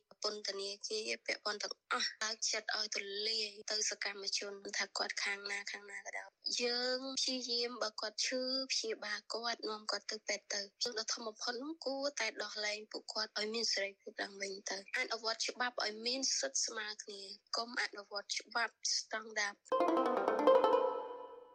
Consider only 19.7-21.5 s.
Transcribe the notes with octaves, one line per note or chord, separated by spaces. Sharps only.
C5
F4
E4
C4
B3
G3
A3
D4
C5
B4
A4
B4